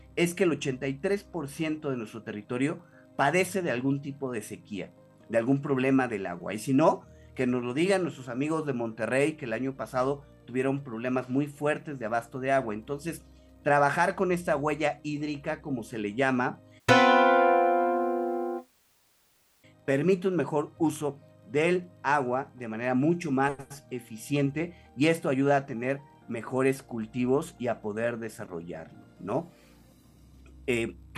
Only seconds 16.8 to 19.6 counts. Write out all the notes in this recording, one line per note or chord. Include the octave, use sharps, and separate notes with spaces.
B3 C4 F4 B4